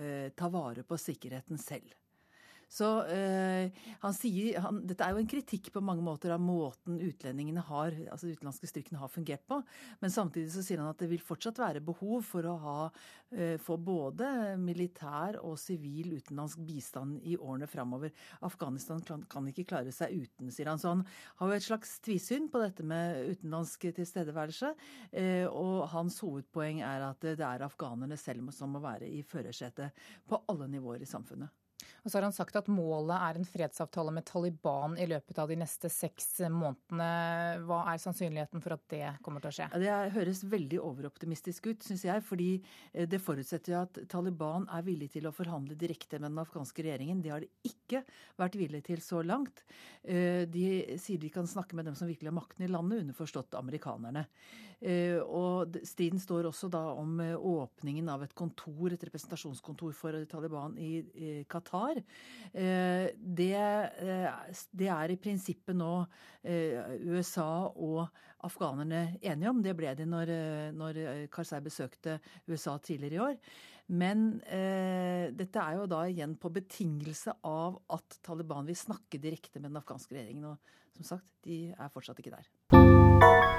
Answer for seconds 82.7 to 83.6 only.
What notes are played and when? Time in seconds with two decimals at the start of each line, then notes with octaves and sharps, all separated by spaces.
82.72 D2 G2 C4 F4 A5 D6
83.21 A#4 E5 F#5 B5 C#6 A6
83.42 C#6 G#6